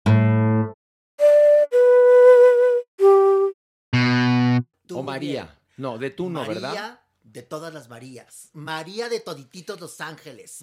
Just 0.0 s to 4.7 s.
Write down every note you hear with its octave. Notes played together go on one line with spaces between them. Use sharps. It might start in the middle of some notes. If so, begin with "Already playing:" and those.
A2
D5
B4
G4
B2